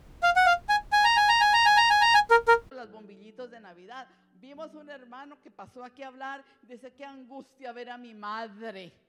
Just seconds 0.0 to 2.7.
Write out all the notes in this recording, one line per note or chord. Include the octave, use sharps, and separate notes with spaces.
F5
F#5
F5
G#5
G#5
A#5
G#5
A#5
G#5
A#5
G#5
A#5
G#5
A#5
G#5
A#4
A#4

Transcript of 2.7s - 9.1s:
los bombillitos de Navidad. Vimos un hermano que pasó aquí a hablar, dice que angustia ver a mi madre